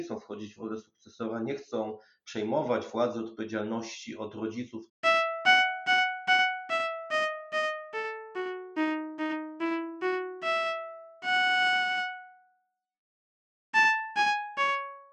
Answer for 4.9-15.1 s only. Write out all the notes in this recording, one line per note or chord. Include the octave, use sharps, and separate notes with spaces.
E5
F#5
F#5
F#5
E5
D#5
D#5
A4
F#4
D#4
D#4
E4
F#4
E5
F#5
A5
G#5
C#5